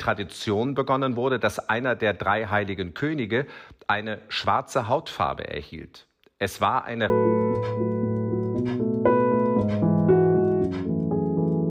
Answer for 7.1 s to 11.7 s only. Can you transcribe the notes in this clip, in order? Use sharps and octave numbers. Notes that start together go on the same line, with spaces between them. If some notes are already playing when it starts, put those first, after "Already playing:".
Already playing: A2 F#3 A3 A4 B4
F#3 A3
A2
F#3 A3
A2
F#3 A3
B2
A3
B2 B4
A3
G#2
E3 G#3
G#2 F#4
E3 G#3
F#2
E3 A3
F#2 G#4
E3 A3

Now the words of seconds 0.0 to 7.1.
Tradition begonnen wurde, dass einer der drei heiligen Könige eine schwarze Hautfarbe erhielt. Es war eine